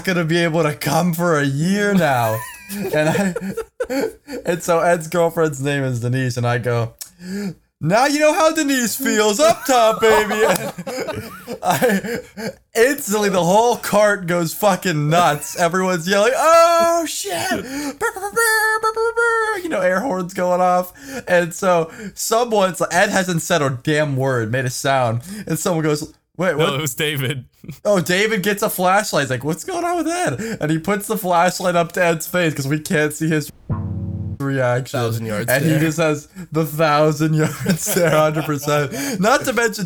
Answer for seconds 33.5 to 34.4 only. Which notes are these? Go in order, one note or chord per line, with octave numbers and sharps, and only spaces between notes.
F#2 A2 D#3 F#3